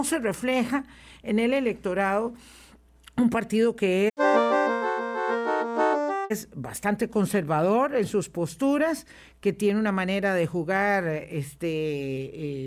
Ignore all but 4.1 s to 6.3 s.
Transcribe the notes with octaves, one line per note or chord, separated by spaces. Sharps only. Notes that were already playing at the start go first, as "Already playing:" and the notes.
D4 G4 C5
A#3 D5
D4 G4 C5
A#3
F#4 A4
A#3
F#4 A4
A#3 A#4
D#4 F#4 A4
A#3
D#4 F#4 A4
D4
G4